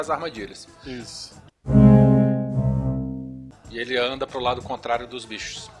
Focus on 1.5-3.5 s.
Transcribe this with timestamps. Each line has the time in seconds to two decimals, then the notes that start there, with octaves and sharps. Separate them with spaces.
1.69 C2 C3 G#3 C4
2.52 C2 C3